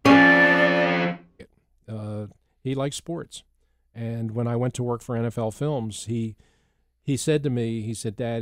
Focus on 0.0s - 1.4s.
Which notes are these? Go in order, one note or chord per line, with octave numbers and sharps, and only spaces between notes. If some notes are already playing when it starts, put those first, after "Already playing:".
F2 F3 C#4 D5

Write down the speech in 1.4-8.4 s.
it. Uh, he likes sports. And when I went to work for NFL Films, he he said to me, he said, "Dad,"